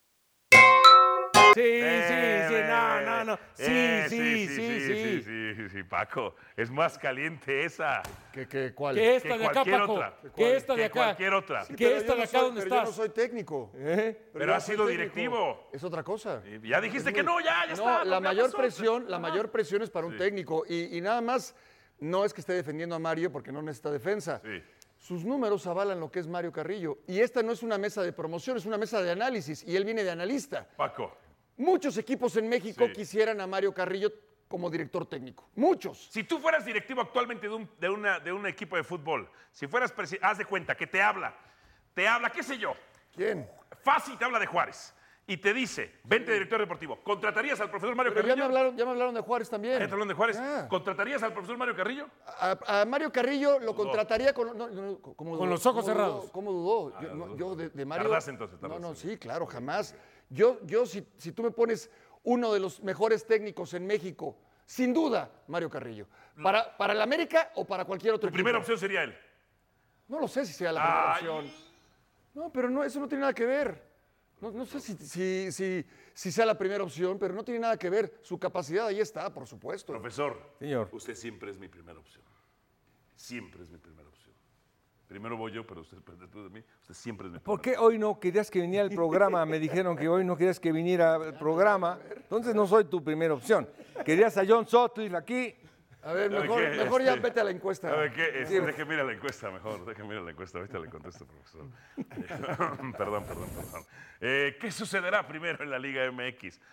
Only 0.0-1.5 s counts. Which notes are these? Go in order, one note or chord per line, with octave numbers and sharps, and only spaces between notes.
F#4 C5 C7 C#7 E7
E6
G#4 C5 F#5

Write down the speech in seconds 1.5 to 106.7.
Sí, sí, no, no, no. Sí, Eh, sí, sí, sí, sí, sí, sí, Paco. Es más caliente esa. ¿Qué, qué, cuál? Que esta que de acá, cualquier Paco. otra. Que esta de Que acá. cualquier otra. Sí, Que pero esta yo de no acá soy- donde pero Yo no estás. soy técnico. Pero yo has soy sido técnico. directivo. Es otra cosa. Ya dijiste que no, ya, ya No, está. la mayor presión, la mayor presión es para un técnico y nada más no es que esté defendiendo a Mario porque no necesita defensa. Sí. Sus números avalan lo que es Mario Carrillo y esta no es una mesa de promoción, es una mesa de análisis y él viene de analista. Paco, Muchos equipos en México Sí. quisieran a Mario Carrillo como director técnico. Muchos. si tú fueras directivo actualmente de un, de una, de un equipo de fútbol, si fueras presi- haz de cuenta que te habla, te habla, qué sé yo, ¿Quién? fácil te habla de Juárez y te dice, vente director deportivo, ¿contratarías al profesor Mario Pero ya Carrillo? me hablaron, ya me hablaron de Juárez también. ¿Ya te hablaron de Juárez? ¿Contratarías al profesor Mario Carrillo? A, a Mario Carrillo lo contrataría con, no, no, ¿cómo Con dudó? los ojos cerrados. ¿Cómo dudó? Yo, no, yo de, de Mario. Tardaste entonces, No, no, sí, claro, jamás. Yo, yo si, si tú me pones uno de los mejores técnicos en México, sin duda, Mario Carrillo. ¿Para, para el América o para cualquier otro Tu primera opción sería él. No lo sé si sea la primera Ay. opción. No, pero no, eso no tiene nada que ver. No, no sé si, si, si, si sea la primera opción, pero no tiene nada que ver. Su capacidad ahí está, por supuesto. Profesor, Señor. usted siempre es mi primera opción. Siempre es mi primera opción. Primero voy yo, pero usted después de mí, usted siempre es mi primera ¿Por qué hoy no querías que viniera al programa? Me dijeron que hoy no querías que viniera al programa. Entonces no soy tu primera opción. Querías a John Sotlis aquí. A ver, ¿Sabe mejor, ya Este, vete a la encuesta. ¿Sabe qué? Este, deje mira la encuesta mejor, deje mira la encuesta, ahorita le contesto, profesor. perdón, perdón, perdón. Eh, ¿Qué sucederá primero en la Liga MX?